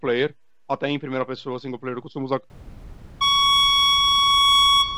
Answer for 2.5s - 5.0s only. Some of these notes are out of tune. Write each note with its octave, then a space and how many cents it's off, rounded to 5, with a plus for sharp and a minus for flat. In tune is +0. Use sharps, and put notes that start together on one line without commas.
C#6 +15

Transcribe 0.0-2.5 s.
player. Até em primeira pessoa, single player, eu costumo usar